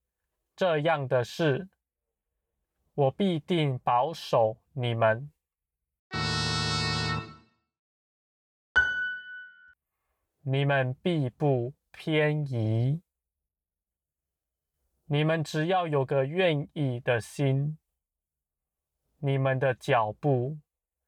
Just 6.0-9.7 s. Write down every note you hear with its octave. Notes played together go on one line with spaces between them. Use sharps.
D#2 A2 F#4 E6
F#6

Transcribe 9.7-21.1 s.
你们必不偏移。你们只要有个愿意的心，你们的脚步。